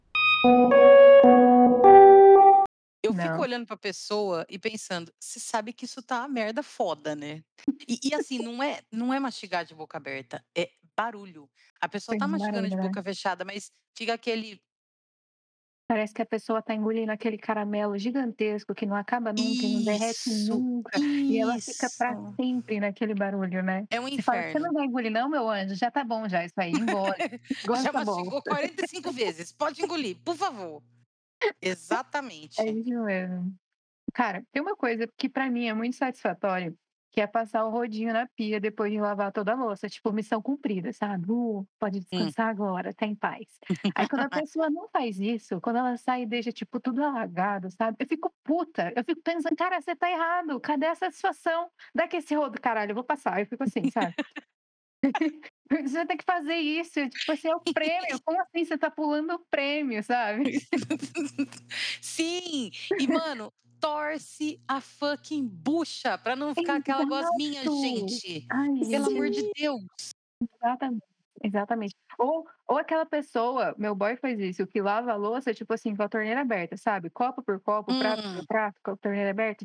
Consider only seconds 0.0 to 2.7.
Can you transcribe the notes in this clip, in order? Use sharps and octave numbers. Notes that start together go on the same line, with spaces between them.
D#6
B3
C#5
B3
G4